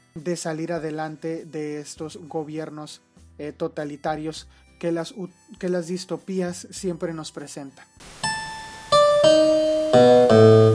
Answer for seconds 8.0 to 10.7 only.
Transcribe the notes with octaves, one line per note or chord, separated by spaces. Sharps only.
A5
D5
D#4
B2
A2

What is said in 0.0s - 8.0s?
de salir adelante de estos gobiernos eh, totalitarios que las, que las distopías siempre nos presentan.